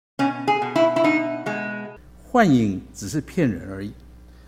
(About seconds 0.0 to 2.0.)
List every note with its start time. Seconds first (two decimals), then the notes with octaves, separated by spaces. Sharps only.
0.19 B2 C#4
0.48 G#4
0.62 B2
0.76 E4
0.96 E4
1.04 B2 D#4
1.46 B2 G#3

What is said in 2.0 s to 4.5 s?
幻影只是骗人而已。